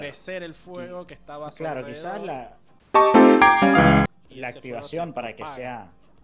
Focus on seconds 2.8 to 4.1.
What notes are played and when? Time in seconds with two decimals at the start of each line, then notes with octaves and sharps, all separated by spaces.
2.94 G4 D#5 A5 C#6
3.14 A3 C4 D#4 F4 G4 A4
3.42 G5 A#5 D6 G#6 C7 D7
3.62 G3 C#4 F5
3.74 C#2 E3 F5 D#6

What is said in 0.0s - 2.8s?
crecer el fuego que estaba Claro, quizás la,